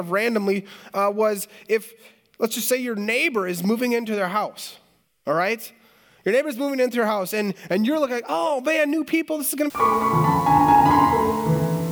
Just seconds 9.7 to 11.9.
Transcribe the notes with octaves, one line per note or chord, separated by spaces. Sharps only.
D6
A3 B5 C#6
B5 C#6
F3
A5 B5
D3 G#5 A#5
G#5 A#5
D3
B5
A#5 C6
A3
E3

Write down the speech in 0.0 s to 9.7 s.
of randomly uh, was if, let's just say, your neighbor is moving into their house, all right? Your neighbor's moving into your house, and, and you're looking like, oh man, new people, this is going